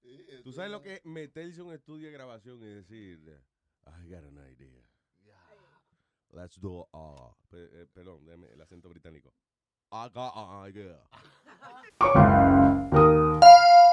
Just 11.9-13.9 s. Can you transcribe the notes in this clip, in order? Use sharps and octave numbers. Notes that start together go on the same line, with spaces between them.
C#5 C#6 D6
F#1 C#2 C6
D#2 A#4 D#6
F5 B5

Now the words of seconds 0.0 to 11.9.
¿Tú sabes lo que es meterse a un estudio de grabación y decir, I got an idea. Yeah. Let's do uh, pe- eh, perdón, déjame el acento británico. I got an idea.